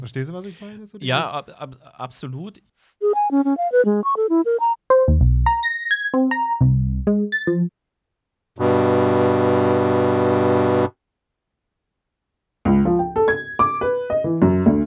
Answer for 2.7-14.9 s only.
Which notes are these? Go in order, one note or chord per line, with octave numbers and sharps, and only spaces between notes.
G#4
G#5
C#4
C#4
F5
B4
G#3
C#6
A4
E4
A#4
A#5
C5
D#2
B1
A#5
A#6
G#6
C4
A#5
C2
G#3
A6
F3
G2 B2
C#2
F3
G5
A4
G#6
D6
B4
D#5
E3
F#2
D2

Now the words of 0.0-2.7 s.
Verstehst du, was ich meine? So Ja, ab, ab, absolut.